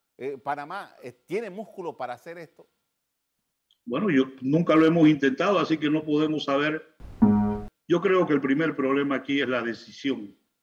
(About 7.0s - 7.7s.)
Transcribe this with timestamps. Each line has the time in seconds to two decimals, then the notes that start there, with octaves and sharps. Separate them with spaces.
7.22 G#2